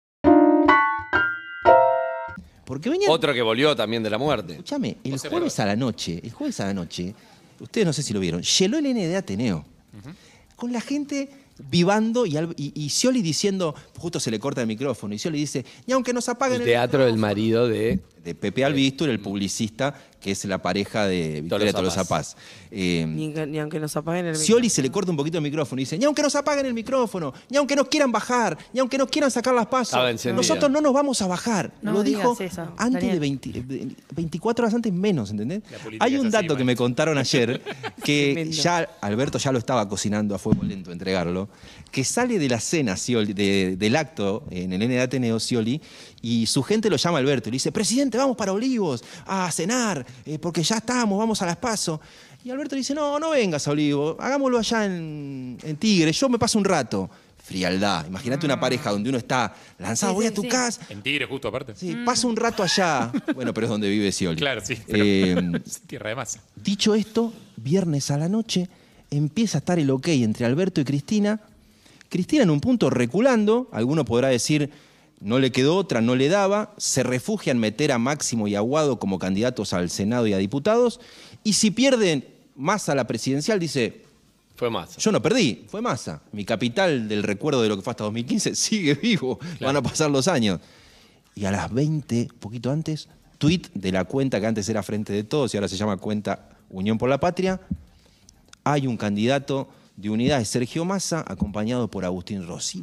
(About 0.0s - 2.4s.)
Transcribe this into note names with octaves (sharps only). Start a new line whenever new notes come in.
D4 D#4 F4
A5 C#6 F#6 B6
F6 G6
C5 E5 F5 A#5 F6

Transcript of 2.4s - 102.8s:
Porque venían. Otro que volvió también de la muerte. Escúchame, el José jueves a la noche, el jueves a la noche, ustedes no sé si lo vieron, llenó el N de Ateneo. Con la gente vivando y, y, y Scioli diciendo, justo se le corta el micrófono, y Scioli dice, y aunque nos apaguen El el teatro del marido de. de Pepe Albistur, el publicista, que es la pareja de Victoria Tolosa Paz. Eh, Ni, que- ni aunque nos apaguen el Scioli se le corta un poquito el micrófono y dice, ni aunque nos apaguen el micrófono, ni aunque nos quieran bajar, ni aunque nos quieran sacar las pasos, nosotros no nos vamos a bajar. No Lo dijo eso, antes de Daniel. 20 eh, 24 horas antes menos, ¿entendés? Hay un así, dato que me contaron ayer, que ya Alberto ya lo estaba cocinando a fuego lento entregarlo, que sale de la cena Scioli, de- del acto en el N de Ateneo Scioli, y su gente lo llama a Alberto y le dice, presidente, vamos para Olivos a cenar, eh, porque ya estamos, vamos a las pasos. Y Alberto le dice, no, no vengas a Olivos, hagámoslo allá en, en Tigre, yo me paso un rato. Frialdad, imagínate una pareja donde uno está lanzado, Sí, voy sí, a tu sí. casa, En Tigre, justo aparte. sí, pasa un rato allá. Bueno, pero es donde vive Scioli. Claro, sí. pero- Eh, tierra de masa. Dicho esto, viernes a la noche empieza a estar el ok entre Alberto y Cristina. Cristina en un punto reculando, alguno podrá decir, no le quedó otra, no le daba, se refugia en meter a Máximo y Aguado como candidatos al Senado y a diputados, y si pierden más a la presidencial, dice, Fue más. yo no perdí, fue Massa. Mi capital del recuerdo de lo que fue hasta 2015 sigue vivo, van a pasar los años. Y a las 20, poquito antes, tweet de la cuenta que antes era Frente de Todos y ahora se llama cuenta Unión por la Patria, hay un candidato de unidad, es Sergio Massa, acompañado por Agustín Rossi.